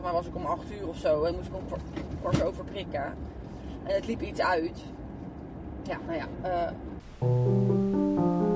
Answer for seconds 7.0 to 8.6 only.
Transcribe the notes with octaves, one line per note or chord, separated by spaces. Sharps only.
B2
G3
G3
D4
F3
G#3